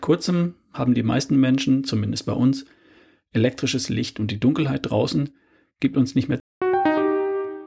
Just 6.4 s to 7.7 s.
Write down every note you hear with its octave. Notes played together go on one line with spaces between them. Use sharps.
F#4
G5
D#4
G4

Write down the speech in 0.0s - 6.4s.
kurzem haben die meisten Menschen, zumindest bei uns, elektrisches Licht und die Dunkelheit draußen gibt uns nicht mehr